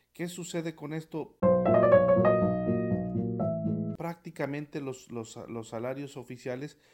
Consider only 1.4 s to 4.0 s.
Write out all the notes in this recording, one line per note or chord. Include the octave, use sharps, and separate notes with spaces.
B1 C5
A#2 F#3 A#3 E5
D#5
D5
B1 C#5
C#5
A#2 F#3 A#3
D#5
B1
A#2 F#3 A#3
B1
A#2 F#3 A#3
A1 E5
A2 E3 G#3